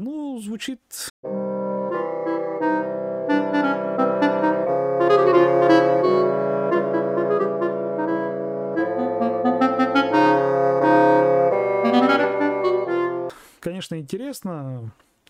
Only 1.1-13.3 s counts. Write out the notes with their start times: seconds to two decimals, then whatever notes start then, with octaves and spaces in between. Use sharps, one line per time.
1.23 C3 D#3 G3
1.91 C3 E3 G3 F4
2.25 E4
2.60 C3 E3 G3 D#4
3.28 C3 E3 G3 D4
3.52 D4
3.62 C#4
3.96 C3 E3 G3 C4
4.20 D4
4.42 D#4
4.65 C#3 F3
4.99 F4
5.10 G#4
5.17 G4
5.26 F#4
5.33 C#3 F3 F4
5.59 F4
5.68 E4
6.02 C#3 E3 G3 F#4
6.70 C#3 E3 G3 F4
6.93 E4
7.15 F4
7.29 G#4
7.38 C#3 E3 G3 G4
7.61 F4
7.97 D#4
8.07 C#3 E3 G3 E4
8.75 A2 F3 E4
8.98 B3
9.20 A#3
9.43 A2 F3 B3
9.61 C4
9.78 C4
9.95 C#4
10.12 C#3 F3 D#4
10.80 C#3 F3 D#4
11.49 B2 G3
11.83 A#3
11.92 B3
12.00 C4
12.09 C#4
12.17 B2 G3 D4
12.40 D4
12.63 F#4
12.85 C3 F3 F4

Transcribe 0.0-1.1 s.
Ну, звучит,